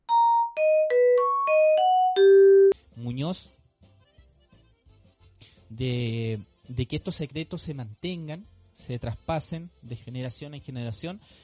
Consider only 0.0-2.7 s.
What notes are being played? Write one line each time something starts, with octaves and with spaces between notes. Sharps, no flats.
A#5
D#5
B4
C#6
D#5
F#5
G4